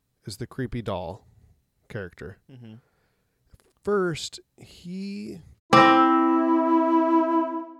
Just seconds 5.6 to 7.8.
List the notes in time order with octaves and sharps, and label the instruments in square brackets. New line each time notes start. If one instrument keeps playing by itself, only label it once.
[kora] C4 [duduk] E4 [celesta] D6 E6 A#6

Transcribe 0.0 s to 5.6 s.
as the creepy doll character. Mm-hmm. First, he,